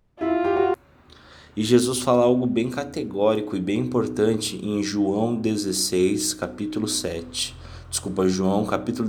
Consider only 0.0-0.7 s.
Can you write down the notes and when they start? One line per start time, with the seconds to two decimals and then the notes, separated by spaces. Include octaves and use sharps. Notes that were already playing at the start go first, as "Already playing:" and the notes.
0.20 E4 F4
0.44 G4
0.56 F#4